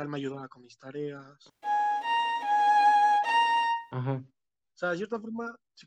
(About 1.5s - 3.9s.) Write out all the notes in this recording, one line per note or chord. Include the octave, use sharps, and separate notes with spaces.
G#5
A#5
G#5
A#5